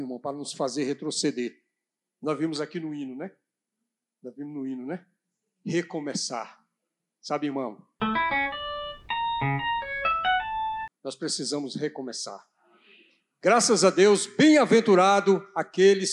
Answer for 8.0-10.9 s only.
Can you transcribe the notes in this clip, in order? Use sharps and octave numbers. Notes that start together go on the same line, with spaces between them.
A3
E4
C#4
D5
A#5
C#3
A#5
C#5
E5
F#5
A5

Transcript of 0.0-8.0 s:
irmão, para nos fazer retroceder. Nós vimos aqui no hino, né? Nós vimos no hino, né? Recomeçar. Sabe, irmão,